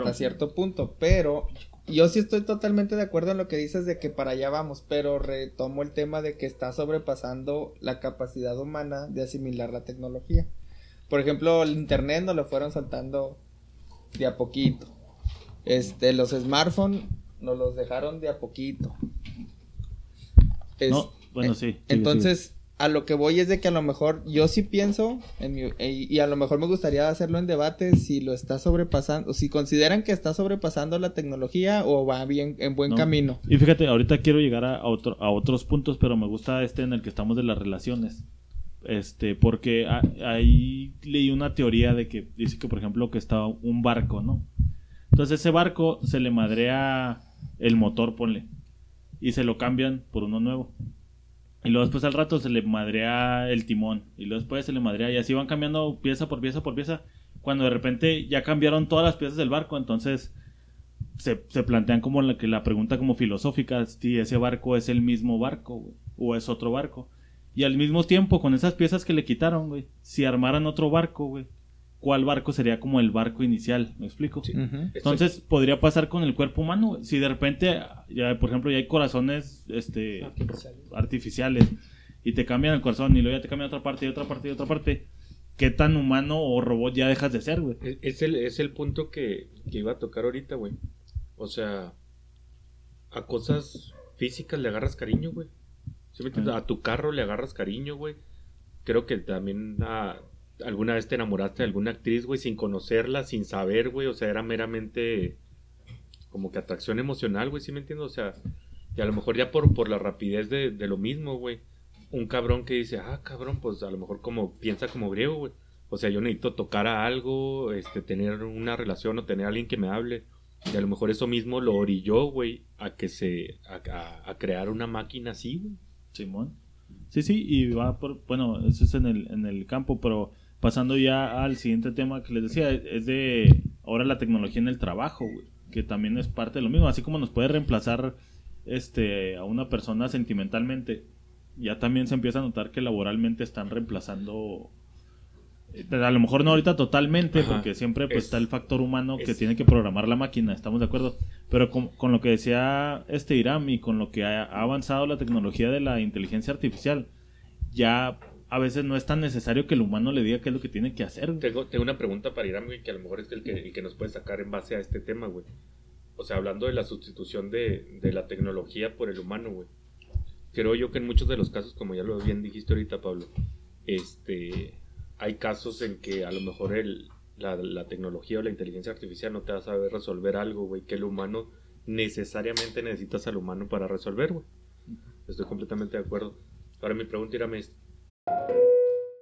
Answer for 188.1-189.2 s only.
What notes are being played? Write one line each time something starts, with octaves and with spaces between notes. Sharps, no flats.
F5
C#5
B4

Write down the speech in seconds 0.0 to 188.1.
Hasta cierto punto. Pero yo sí estoy totalmente de acuerdo en lo que dices de que para allá vamos. Pero retomo el tema de que está sobrepasando la capacidad humana de asimilar la tecnología. Por ejemplo, el internet nos lo fueron soltando de a poquito. Este, los smartphones nos los dejaron de a poquito. Es- No, bueno, eh, sí, sigue, Entonces, a lo que voy es de que a lo mejor yo sí pienso, en mi- e- y a lo mejor me gustaría hacerlo en debate, si lo está sobrepasando, o si consideran que está sobrepasando la tecnología o va bien en buen No. camino. Y fíjate, ahorita quiero llegar a, a otro, a otros puntos, pero me gusta este en el que estamos de las relaciones. Este, porque a- ahí leí una teoría de que dice que, por ejemplo, que está un barco, ¿no? Entonces ese barco se le madrea el motor, ponle, y se lo cambian por uno nuevo. Y luego después al rato se le madrea el timón, y luego después se le madrea, y así van cambiando pieza por pieza por pieza. Cuando de repente ya cambiaron todas las piezas del barco, entonces se, se plantean como la, que la pregunta como filosófica, si ese barco es el mismo barco, güey, o es otro barco. Y al mismo tiempo, con esas piezas que le quitaron, güey, si armaran otro barco, güey, ¿cuál barco sería como el barco inicial? ¿Me explico? Entonces, podría pasar con el cuerpo humano. Si de repente, ya, por ejemplo, ya hay corazones este, artificiales y te cambian el corazón y luego ya te cambian otra parte y otra parte y otra parte, ¿qué tan humano o robot ya dejas de ser, güey? Es, es el, es el punto que, que iba a tocar ahorita, güey. O sea, a cosas físicas le agarras cariño, güey. ¿Sí me entiendes? Ah. A tu carro le agarras cariño, güey. Creo que también a- alguna vez te enamoraste de alguna actriz, güey, sin conocerla, sin saber, güey. O sea, era meramente como que atracción emocional, güey, ¿sí me entiendes? O sea, y a lo mejor ya por, por la rapidez de, de lo mismo, güey. Un cabrón que dice, ah, cabrón, pues a lo mejor como piensa como griego, güey. O sea, yo necesito tocar a algo, este, tener una relación o tener a alguien que me hable. Y a lo mejor eso mismo lo orilló, güey, a que se, a, a- a crear una máquina así, güey. Simón. Sí, sí, y va por, bueno, eso es en el, en el campo, pero pasando ya al siguiente tema que les decía, es de ahora la tecnología en el trabajo, güey, que también es parte de lo mismo, así como nos puede reemplazar este a una persona sentimentalmente, ya también se empieza a notar que laboralmente están reemplazando eh, a lo mejor no ahorita totalmente, Ajá. porque siempre pues Es- está el factor humano que es- tiene que programar la máquina, estamos de acuerdo. Pero con, con lo que decía este Iram y con lo que ha avanzado la tecnología de la inteligencia artificial, ya a veces no es tan necesario que el humano le diga qué es lo que tiene que hacer. güey. Tengo, tengo una pregunta para Irán, güey, que a lo mejor es el que, el que nos puede sacar en base a este tema, güey. O sea, hablando de la sustitución de, de la tecnología por el humano, güey. Creo yo que en muchos de los casos, como ya lo bien dijiste ahorita, Pablo, este, hay casos en que a lo mejor el, la, la tecnología o la inteligencia artificial no te va a saber resolver algo, güey, que el humano necesariamente necesitas al humano para resolver, güey. Estoy completamente de acuerdo. Ahora mi pregunta era,